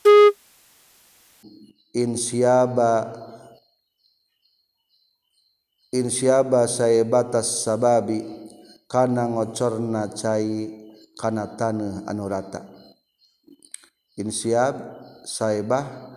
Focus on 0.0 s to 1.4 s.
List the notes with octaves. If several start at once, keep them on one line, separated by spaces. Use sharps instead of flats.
G#4